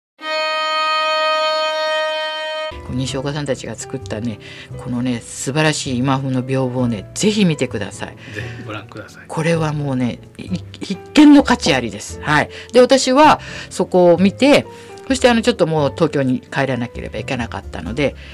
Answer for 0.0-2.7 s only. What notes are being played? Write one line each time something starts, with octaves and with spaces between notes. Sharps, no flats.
D#4 D#5